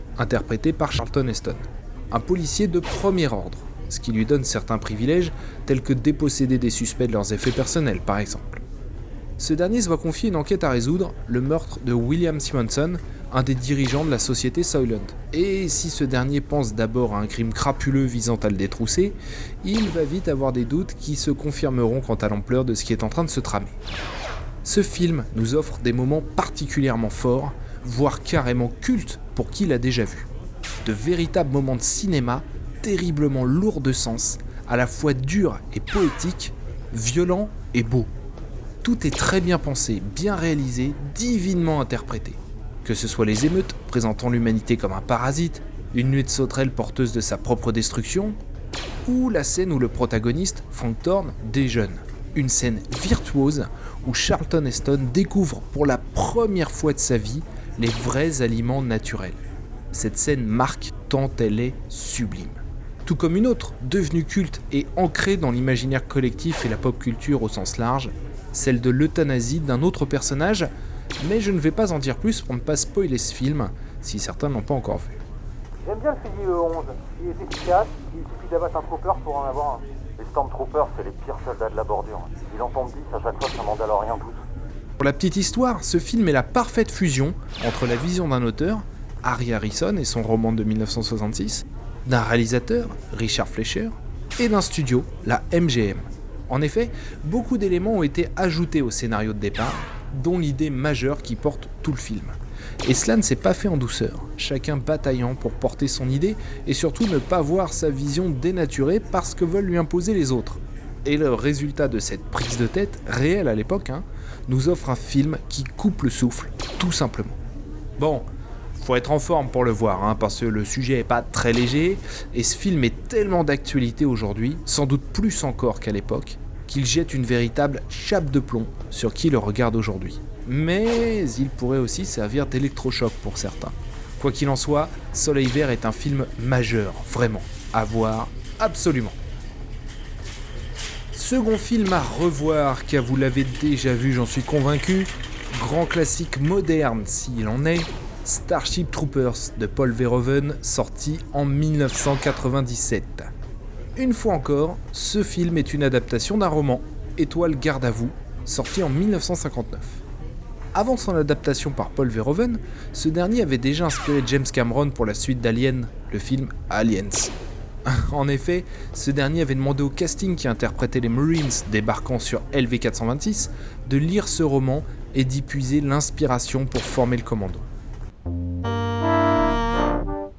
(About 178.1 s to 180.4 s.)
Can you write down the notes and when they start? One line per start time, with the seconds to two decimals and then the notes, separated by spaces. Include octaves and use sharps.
178.26 F2
178.64 G2 A#3
179.02 D4 E4
179.38 D1
179.73 B1 F3 D4
180.05 G3 D4